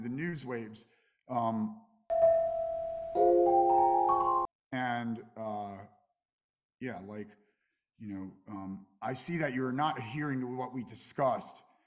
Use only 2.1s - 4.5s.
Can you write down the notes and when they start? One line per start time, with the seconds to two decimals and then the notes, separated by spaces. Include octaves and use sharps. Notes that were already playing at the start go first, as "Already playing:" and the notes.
Already playing: E5 F5
2.22 E5
3.15 F4 G#4 C5 F5
3.46 G5
3.70 A#5
3.78 G#5
4.09 C#6
4.21 C6